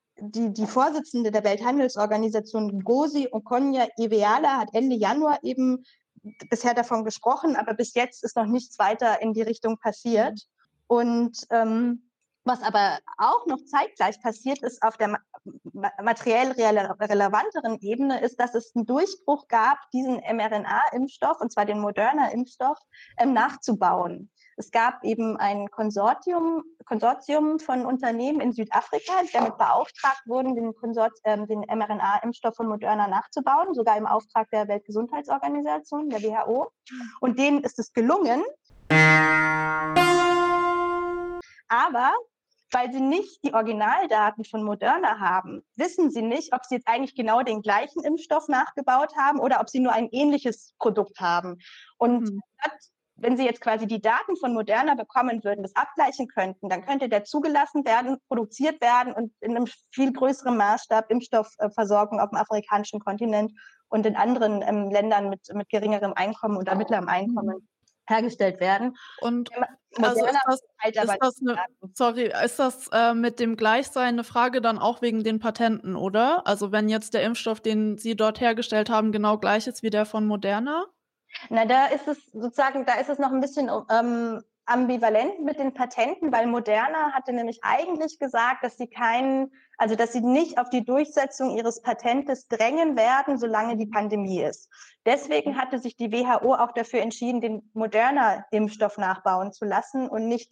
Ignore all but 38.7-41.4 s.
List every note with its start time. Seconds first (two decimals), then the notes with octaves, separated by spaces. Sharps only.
38.90 D#3
39.96 F4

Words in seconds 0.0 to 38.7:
die, die Vorsitzende der Welthandelsorganisation Gosi Okonya Iweala hat Ende Januar eben bisher davon gesprochen, aber bis jetzt ist noch nichts weiter in die Richtung passiert. Und ähm, was aber auch noch zeitgleich passiert ist auf der materiell relevanteren Ebene, ist, dass es einen Durchbruch gab, diesen mRNA-Impfstoff, und zwar den Moderna-Impfstoff, ähm, nachzubauen. Es gab eben ein Konsortium, Konsortium von Unternehmen in Südafrika, die damit beauftragt wurden, den, Konsort, äh, den mRNA-Impfstoff von Moderna nachzubauen, sogar im Auftrag der Weltgesundheitsorganisation, der WHO. Und denen ist es gelungen,